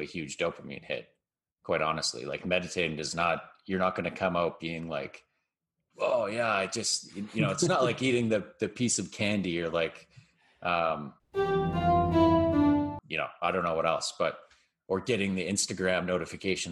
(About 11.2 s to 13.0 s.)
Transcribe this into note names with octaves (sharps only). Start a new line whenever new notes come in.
G1 F2 E3 G4
F4
E4
D4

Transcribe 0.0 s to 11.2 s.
huge dopamine hit. Quite honestly, like meditating does not, you're not going to come out being like, oh yeah, I just, you know, it's not like eating the, the piece of candy or like, um,